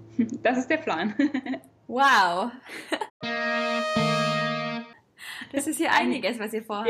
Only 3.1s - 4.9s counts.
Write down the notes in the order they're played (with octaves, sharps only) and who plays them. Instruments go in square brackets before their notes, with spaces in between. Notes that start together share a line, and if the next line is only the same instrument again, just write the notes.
[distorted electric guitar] A#3 [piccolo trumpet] D#5
[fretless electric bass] D#3 A3 [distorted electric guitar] A#3